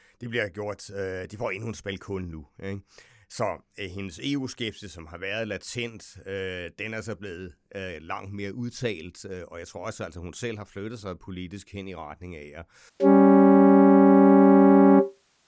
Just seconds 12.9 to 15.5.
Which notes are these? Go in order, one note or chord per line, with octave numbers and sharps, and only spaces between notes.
G3 C#4